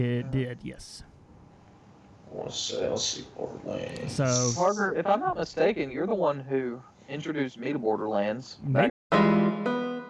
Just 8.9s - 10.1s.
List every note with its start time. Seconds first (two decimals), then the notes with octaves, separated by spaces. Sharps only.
9.12 E3 G3 G#3 F4
9.66 B3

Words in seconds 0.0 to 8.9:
It did, yes. I want to say, let's see, Borderlands. So Parker, if I'm not mistaken, you're the one who introduced me to Borderlands back